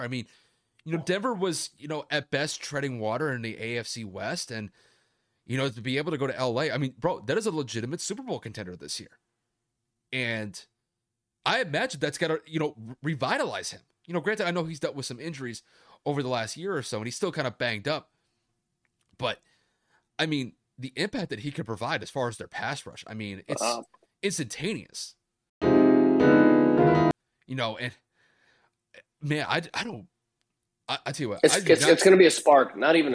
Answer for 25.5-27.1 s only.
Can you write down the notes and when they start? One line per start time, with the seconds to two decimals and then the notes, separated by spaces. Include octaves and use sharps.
25.62 C3 F3 G#3 D#4
26.20 D3 F3 G#3 B3 D#4
26.77 D#3 G#3 B3 F4
26.87 E4
26.95 D#4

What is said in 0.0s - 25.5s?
I mean, you know, Denver was, you know, at best treading water in the AFC West, and you know, to be able to go to LA. I mean, bro, that is a legitimate Super Bowl contender this year, and I imagine that's got to, you know, revitalize him. You know, granted, I know he's dealt with some injuries over the last year or so, and he's still kind of banged up. But I mean, the impact that he could provide as far as their pass rush, I mean, it's uh, instantaneous.